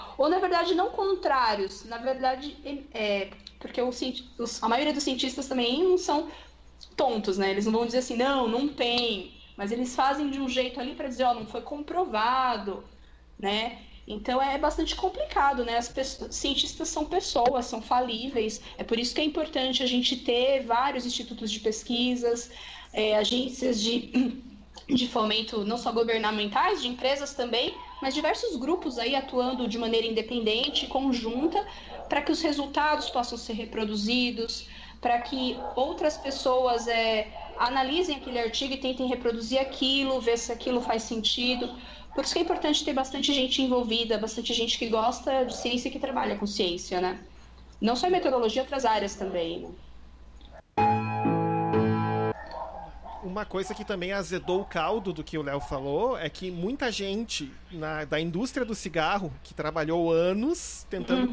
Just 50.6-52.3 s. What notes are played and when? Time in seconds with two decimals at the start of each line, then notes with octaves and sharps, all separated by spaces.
50.77 A2 G#5
51.25 E3
51.73 A2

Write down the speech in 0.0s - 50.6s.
Ou na verdade não contrários, na verdade é, porque o, a maioria dos cientistas também não são tontos, né? Eles não vão dizer assim, não, não tem, mas eles fazem de um jeito ali para dizer, ó, oh, não foi comprovado, né? Então é bastante complicado, né? As pessoas, cientistas são pessoas, são falíveis. É por isso que é importante a gente ter vários institutos de pesquisas, é, agências de, de fomento não só governamentais, de empresas também, mas diversos grupos aí atuando de maneira independente, conjunta, para que os resultados possam ser reproduzidos, para que outras pessoas é, analisem aquele artigo e tentem reproduzir aquilo, ver se aquilo faz sentido. Por isso que é importante ter bastante gente envolvida, bastante gente que gosta de ciência e que trabalha com ciência, né? Não só em meteorologia, outras áreas também. Né?